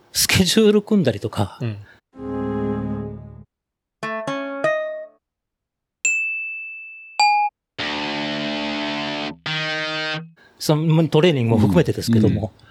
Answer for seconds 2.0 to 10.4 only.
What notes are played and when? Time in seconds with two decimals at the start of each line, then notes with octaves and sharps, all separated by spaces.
2.18 D2 A2 G#3 C4 G#4
4.03 A3
4.27 C#4
4.64 D#5
6.05 E7
7.20 G#5
7.79 D2
9.46 D#3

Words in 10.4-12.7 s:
そのトレーニングも含めてですけども、